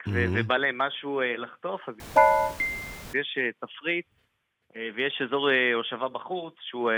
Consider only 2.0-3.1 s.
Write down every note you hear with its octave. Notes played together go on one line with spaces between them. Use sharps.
C#5 D#5 A5 B5 F#6 C7
C7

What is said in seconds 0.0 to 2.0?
mm-hmm. ובא להם משהו לחטוף, אז